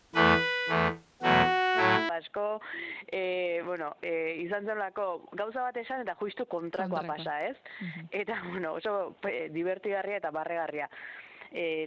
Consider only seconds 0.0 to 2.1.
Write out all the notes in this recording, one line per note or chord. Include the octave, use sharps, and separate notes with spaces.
E2 E3 A3 B4
E2 E3 A3
E2 B2 F#3 A3 F#4
A2 F#3 A3 E4